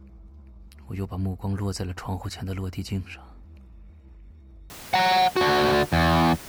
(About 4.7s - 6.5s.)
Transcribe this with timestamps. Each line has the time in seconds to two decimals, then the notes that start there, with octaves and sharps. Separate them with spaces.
4.94 F#5 A#5
5.36 D3 F#4
5.93 E2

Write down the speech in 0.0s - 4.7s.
我又把目光落在了窗户前的落地镜上，